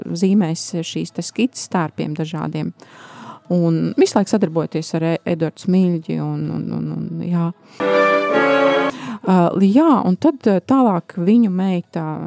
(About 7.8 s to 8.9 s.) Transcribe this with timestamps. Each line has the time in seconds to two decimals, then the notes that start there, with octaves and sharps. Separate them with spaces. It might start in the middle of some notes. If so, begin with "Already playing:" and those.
Already playing: E3 G3 D4
7.90 D5
8.31 D3 F3 C#4 C#5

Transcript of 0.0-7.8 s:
zīmējis šīs te skices tērpiem dažādiem. Uh, Un visu laiku sadarbojoties ar Edvardu Smilģi. Un, un, un, un, jā.